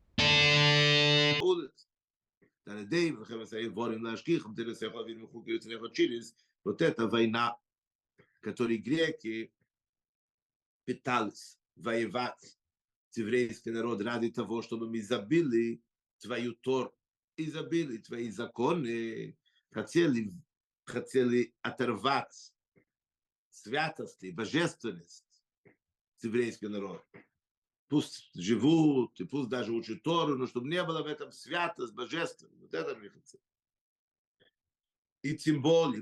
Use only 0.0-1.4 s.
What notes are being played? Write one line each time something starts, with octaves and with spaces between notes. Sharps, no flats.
D4 A4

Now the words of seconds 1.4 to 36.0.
улице. Вот эта война, которой греки пытались воевать. С народ ради того, чтобы мы забили твою Тор, и забили твои законы, хотели, хотели оторвать святости, божественность. С еврейского народа пусть живут, и пусть даже учат Тору, но чтобы не было в этом святость, божественность. Вот это мне хотел. И тем более,